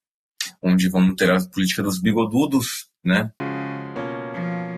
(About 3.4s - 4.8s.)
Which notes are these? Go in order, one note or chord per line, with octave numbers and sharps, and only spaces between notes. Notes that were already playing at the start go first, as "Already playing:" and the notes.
Already playing: C#3 F3 G#3 C#4 F#4
B2 A#3 C#4 F4
F3